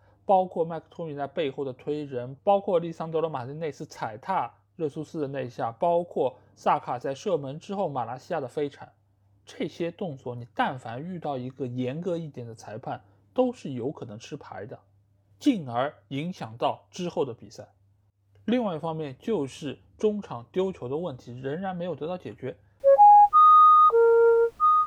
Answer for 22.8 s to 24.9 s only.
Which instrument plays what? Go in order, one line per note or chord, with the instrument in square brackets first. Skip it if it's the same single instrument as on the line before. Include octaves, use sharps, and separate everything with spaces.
[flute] C#5
G#5
D#6
A#4
D#6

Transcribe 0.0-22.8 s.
包括麦克托米在背后的推人，包括利桑德罗马丁内斯踩踏热苏斯的那一下，包括萨卡在射门之后马来西亚的飞铲。这些动作，你但凡遇到一个严格一点的裁判，都是有可能吃牌的，进而影响到之后的比赛。另外一方面，就是中场丢球的问题仍然没有得到解决。